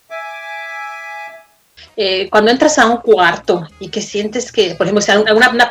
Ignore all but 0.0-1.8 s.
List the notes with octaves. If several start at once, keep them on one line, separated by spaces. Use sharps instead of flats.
E5 G#5 D6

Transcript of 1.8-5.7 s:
eh, cuando entras a un cuarto y que sientes que, por ejemplo, si alguna una